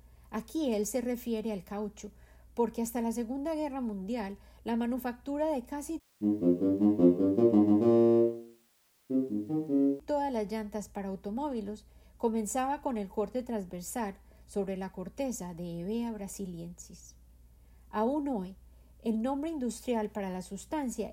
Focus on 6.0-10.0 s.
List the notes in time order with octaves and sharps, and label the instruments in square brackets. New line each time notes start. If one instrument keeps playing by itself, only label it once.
[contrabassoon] G#2
F2
G2
G#2
F2
G2
A#2
G#2
G#2
A#2
C3
G#2
D#3
C#3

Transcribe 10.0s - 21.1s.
todas las llantas para automóviles comenzaba con el corte transversal sobre la corteza de Hevea brasiliensis. Aún hoy, el nombre industrial para la sustancia